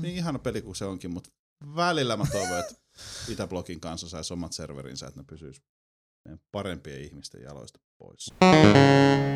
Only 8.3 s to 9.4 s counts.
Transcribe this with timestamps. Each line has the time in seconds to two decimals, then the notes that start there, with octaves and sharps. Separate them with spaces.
8.41 F#3
8.53 D#3
8.64 G#2
8.75 C#3